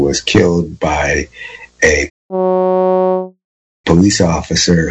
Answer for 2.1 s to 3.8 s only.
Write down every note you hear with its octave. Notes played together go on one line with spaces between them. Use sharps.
F#3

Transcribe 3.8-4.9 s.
police officer